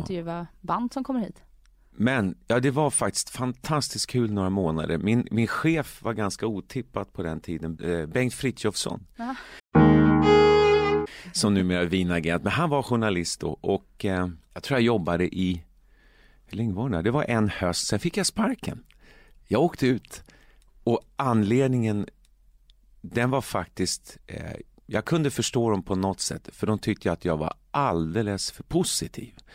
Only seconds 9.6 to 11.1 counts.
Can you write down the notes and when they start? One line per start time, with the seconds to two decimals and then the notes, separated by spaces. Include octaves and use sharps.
9.75 D#2 G#3
10.23 G#4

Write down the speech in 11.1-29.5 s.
som numera är vinagent. Men han var journalist då och eh, jag tror jag jobbade i, hur länge var det? Det var en höst, sen fick jag sparken. Jag åkte ut Och anledningen, den var faktiskt, eh, jag kunde förstå dem på något sätt, för de tyckte att jag var alldeles för positiv